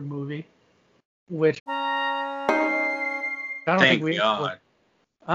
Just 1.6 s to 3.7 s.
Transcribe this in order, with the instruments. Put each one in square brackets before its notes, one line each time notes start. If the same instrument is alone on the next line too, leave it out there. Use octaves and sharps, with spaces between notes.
[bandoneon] C#4 [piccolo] A#5
[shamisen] D#4 [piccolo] C7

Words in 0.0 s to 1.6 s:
movie, which